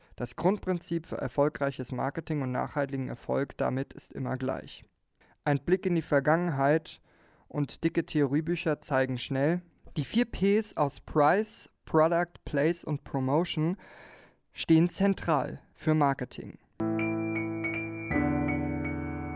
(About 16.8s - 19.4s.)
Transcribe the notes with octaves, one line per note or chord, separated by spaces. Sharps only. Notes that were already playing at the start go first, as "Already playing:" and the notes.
Already playing: A2 E3
D7
C#7
C#7
D7
E2 D3 B6
C#7
C#7